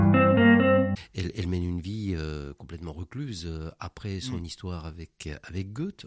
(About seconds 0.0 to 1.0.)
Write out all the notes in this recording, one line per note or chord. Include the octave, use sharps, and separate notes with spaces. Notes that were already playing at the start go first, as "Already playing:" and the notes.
Already playing: G2 E3
C4
G2 A#3
C4